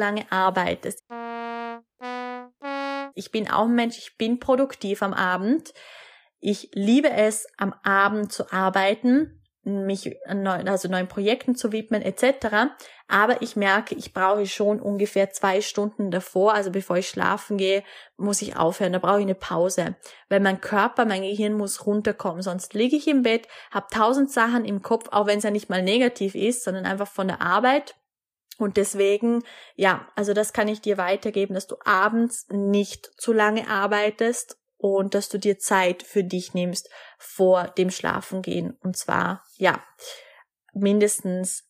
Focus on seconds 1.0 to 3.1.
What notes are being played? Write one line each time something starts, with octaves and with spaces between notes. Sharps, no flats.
A#3
B3
C#4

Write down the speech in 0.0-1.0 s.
lange arbeitest.